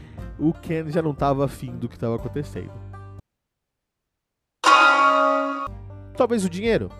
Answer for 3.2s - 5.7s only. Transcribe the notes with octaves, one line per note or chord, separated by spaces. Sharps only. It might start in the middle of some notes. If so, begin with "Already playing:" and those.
C#4 F4 D#5 D#6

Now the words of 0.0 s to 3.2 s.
o Ken já não estava afim do que estava acontecendo.